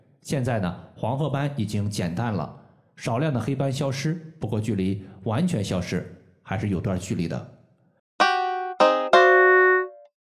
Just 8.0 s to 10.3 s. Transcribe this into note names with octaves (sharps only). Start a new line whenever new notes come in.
F#4 G4
C4 D#4 G#4
F#4 C5 D5 F5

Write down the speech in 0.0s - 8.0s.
现在呢，黄褐斑已经减淡了，少量的黑斑消失，不过距离完全消失还是有段距离的。